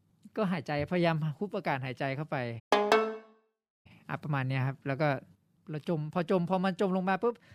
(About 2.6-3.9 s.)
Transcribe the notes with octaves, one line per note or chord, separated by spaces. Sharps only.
G#3
A3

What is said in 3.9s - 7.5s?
อะประมาณเนี้ยครับ แล้วก็เราจมพอจมพอมันจมลงมาปุ๊บ